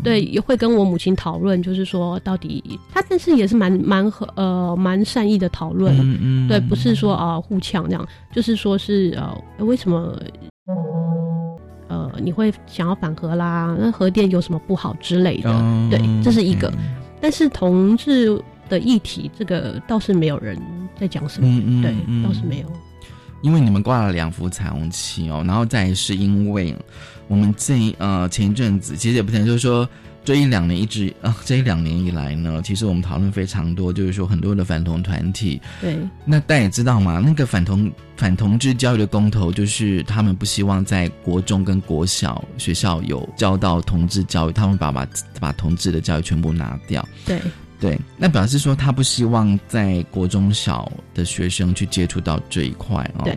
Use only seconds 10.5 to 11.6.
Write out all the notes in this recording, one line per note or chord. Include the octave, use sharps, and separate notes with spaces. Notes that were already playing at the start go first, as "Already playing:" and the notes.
F#3
E3
D#3
E3
E3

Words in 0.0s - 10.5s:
对，也会跟我母亲讨论，就是说到底他但是也是蛮蛮和呃蛮善意的讨论，嗯嗯，对，不是说啊、互呛这样，就是说是呃为什么